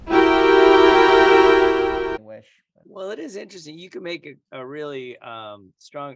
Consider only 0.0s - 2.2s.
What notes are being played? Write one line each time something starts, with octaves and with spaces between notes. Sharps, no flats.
E4 F#4 G4 A#4 G5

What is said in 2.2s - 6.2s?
wish. Well, it is interesting. You can make a, a really um, strong